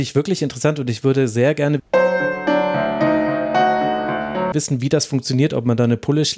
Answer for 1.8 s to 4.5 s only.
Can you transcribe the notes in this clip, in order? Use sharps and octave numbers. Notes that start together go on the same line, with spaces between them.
F#3 C5
D3
F#3 D4
D2
D2 D#4
D2
D2 F#4
D3
D2
F#3